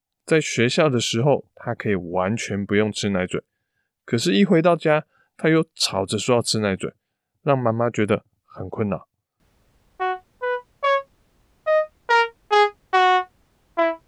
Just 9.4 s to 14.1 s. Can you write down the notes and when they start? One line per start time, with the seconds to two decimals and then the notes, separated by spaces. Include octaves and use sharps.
10.00 F#4
10.42 B4
10.83 C#5
11.67 D#5
12.09 A#4
12.51 G#4
12.93 F#4
13.77 E4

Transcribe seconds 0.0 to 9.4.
在学校的时候，他可以完全不用吃奶嘴，可是，一回到家，他又吵着说要吃奶嘴，让妈妈觉得很困扰。